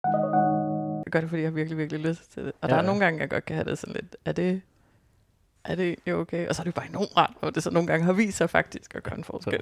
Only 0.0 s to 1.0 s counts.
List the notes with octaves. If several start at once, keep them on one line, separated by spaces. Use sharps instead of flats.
D#3 G#3 D#4 F#5
D#5
C#5
D#3 G#3 D#4 F#5